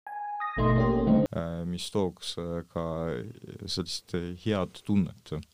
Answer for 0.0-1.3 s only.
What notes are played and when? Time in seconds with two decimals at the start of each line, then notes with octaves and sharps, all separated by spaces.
0.07 G#5
0.40 D#6 A#6
0.57 G#1 B2 A3 D#4 C6
0.76 A#3 C#4 G4
1.07 D3 D#3 G3 A3 C4 D#4